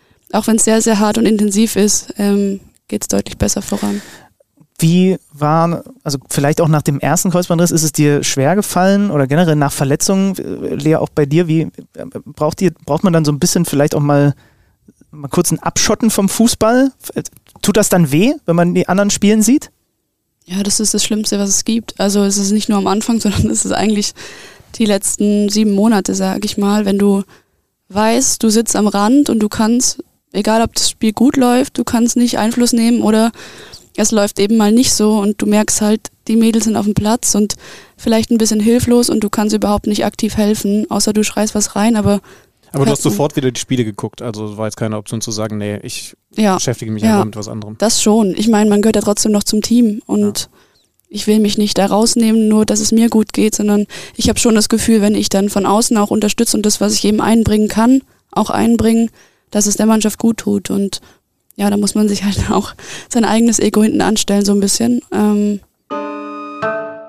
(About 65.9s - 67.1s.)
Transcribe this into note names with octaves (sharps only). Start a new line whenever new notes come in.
G#3 D4 D#6
A3